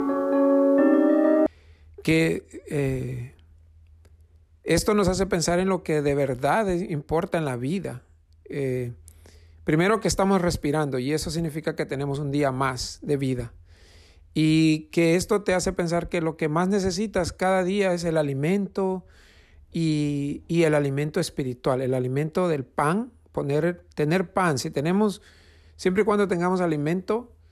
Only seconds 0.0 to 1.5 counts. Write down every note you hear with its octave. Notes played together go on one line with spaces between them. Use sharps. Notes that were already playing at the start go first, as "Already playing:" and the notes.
Already playing: C#4 F#4 A4
C#5
C#4 F#4 A4 C#5
C4 D#4 G4 D5
D5
D#5
C4 D#4 G4 D#5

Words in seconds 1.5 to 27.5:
que eh, esto nos hace pensar en lo que de verdad importa en la vida. Eh, primero que estamos respirando y eso significa que tenemos un día más de vida y que esto te hace pensar que lo que más necesitas cada día es el alimento y, el alimento espiritual, el alimento del pan, poner, tener pan, si tenemos, siempre y cuando tengamos alimento,